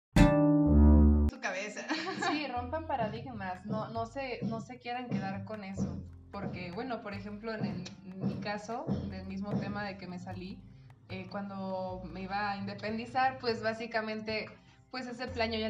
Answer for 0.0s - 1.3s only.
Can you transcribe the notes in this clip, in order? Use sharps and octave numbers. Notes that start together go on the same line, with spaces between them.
D#3 G3 D4 A5
D2